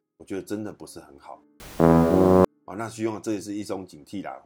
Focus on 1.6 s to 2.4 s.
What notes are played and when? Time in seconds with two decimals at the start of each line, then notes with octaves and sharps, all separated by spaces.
1.79 E2
2.11 F#2